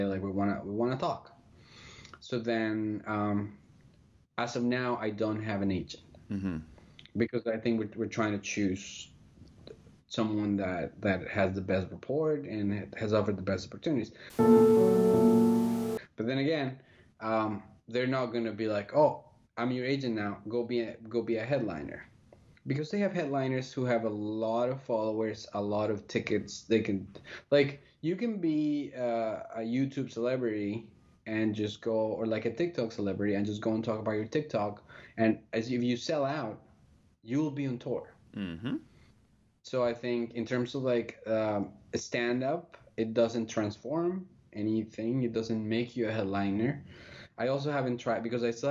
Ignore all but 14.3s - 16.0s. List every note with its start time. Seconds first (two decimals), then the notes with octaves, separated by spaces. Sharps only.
14.39 A#2 A4
14.57 A#2
14.77 F#3
14.95 A3
15.13 A#2